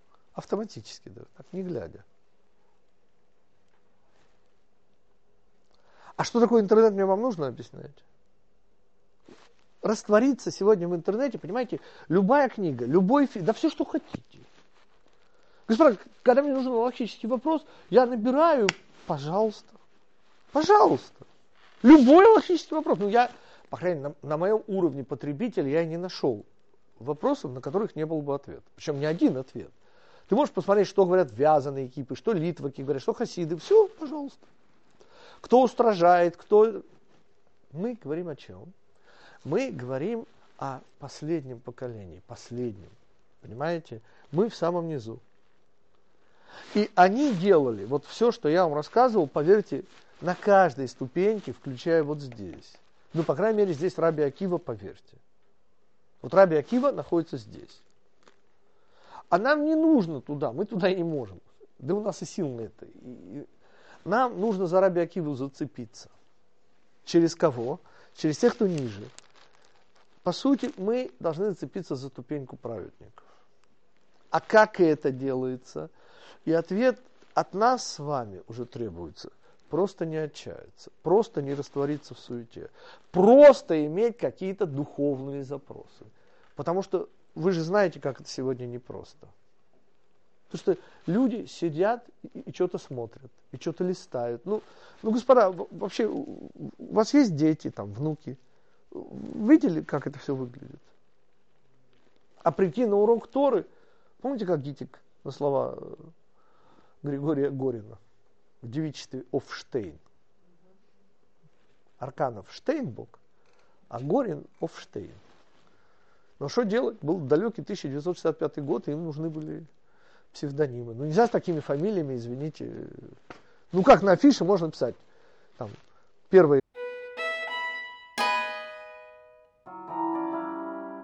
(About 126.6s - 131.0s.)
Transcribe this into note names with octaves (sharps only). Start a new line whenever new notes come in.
B4
E5
B5
B4 D#5 G#5
F#3 F4
E3 F3 A#5
C#4 D5
G3 E4 F5